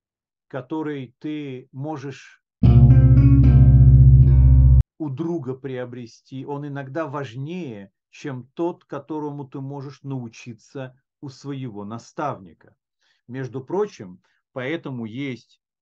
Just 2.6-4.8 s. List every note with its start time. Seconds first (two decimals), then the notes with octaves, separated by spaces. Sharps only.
2.63 C2 A#2 A#3
2.90 C4
3.17 C#4
3.43 C2 A#2 C4
4.22 C2 A#2